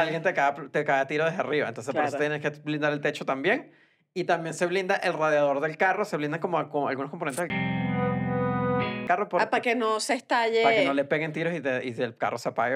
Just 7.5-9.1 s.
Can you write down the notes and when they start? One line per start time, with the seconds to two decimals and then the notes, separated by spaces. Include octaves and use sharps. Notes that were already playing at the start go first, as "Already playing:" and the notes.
Already playing: F2 C3 G3 C4
7.77 B3
8.11 B3
8.79 B1 B2 G#3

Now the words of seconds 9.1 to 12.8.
carro por- Ah, para que no se estalle. para que no le peguen tiros y, te- y el carro se apague.